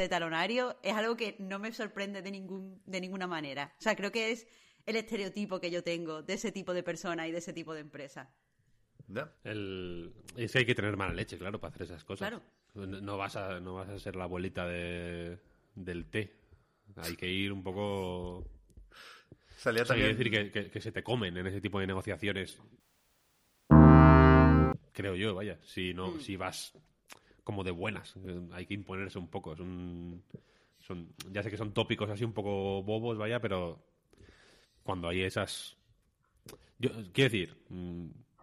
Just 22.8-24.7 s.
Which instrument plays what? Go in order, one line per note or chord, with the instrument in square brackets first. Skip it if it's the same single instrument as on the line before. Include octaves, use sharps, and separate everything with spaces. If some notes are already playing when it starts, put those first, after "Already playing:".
[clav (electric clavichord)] D#2 [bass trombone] C3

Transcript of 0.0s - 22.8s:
de talonario, es algo que no me sorprende de ningún, de ninguna manera. O sea, creo que es el estereotipo que yo tengo de ese tipo de persona y de ese tipo de empresa. ¿Ya? El... Es que hay que tener mala leche, claro, para hacer esas cosas. Claro. No, no vas a, no vas a ser la abuelita de, del té. Hay que ir un poco... Salía O sea, también... quiero decir que, que- que se te comen en ese tipo de negociaciones,